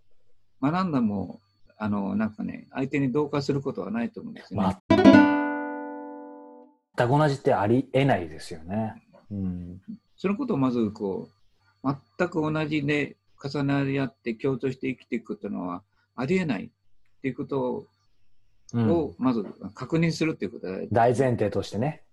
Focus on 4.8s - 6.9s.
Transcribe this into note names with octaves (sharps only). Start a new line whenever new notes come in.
E4
F#4
C#4 E4
B3 D4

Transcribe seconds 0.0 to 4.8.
学んだも、あの、なんかね、相手に同化することはないと思うんですよね。